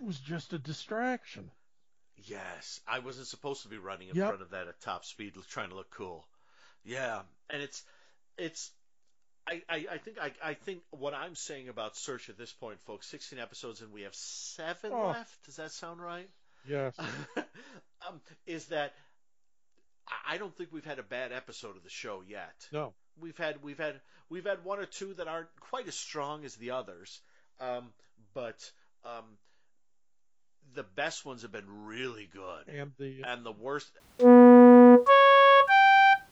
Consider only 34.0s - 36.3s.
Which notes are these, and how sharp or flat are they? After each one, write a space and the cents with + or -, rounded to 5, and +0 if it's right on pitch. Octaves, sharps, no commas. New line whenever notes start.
B3 -15
C#5 -5
G5 -5